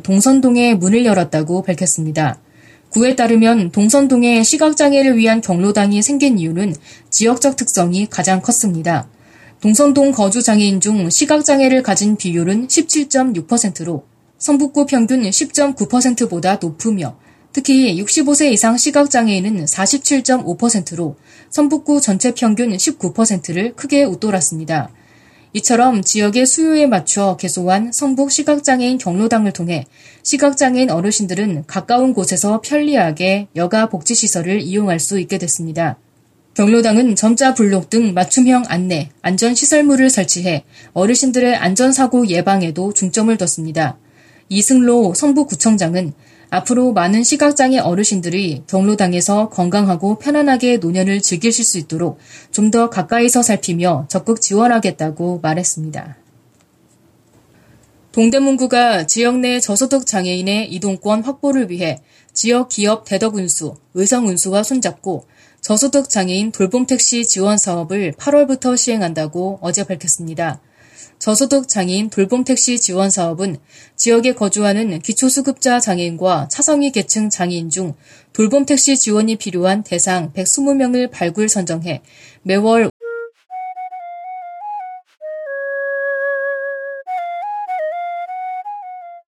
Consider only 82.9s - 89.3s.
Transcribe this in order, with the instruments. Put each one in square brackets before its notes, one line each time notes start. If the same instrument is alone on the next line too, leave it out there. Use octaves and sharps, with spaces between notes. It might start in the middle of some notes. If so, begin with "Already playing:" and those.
[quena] A#4
F#5
F#5
F#5
F5
F#5
F5
G#5
F#5
D#5
C#5
F#5
F5
G#5
F#5
D#5
F5
F#5
G#5
F#5
F5